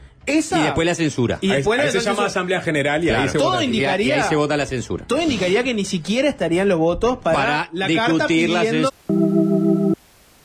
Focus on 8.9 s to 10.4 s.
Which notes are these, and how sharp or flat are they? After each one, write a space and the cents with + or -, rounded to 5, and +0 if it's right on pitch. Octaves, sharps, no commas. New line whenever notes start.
E3 +0 G3 +0 E4 -20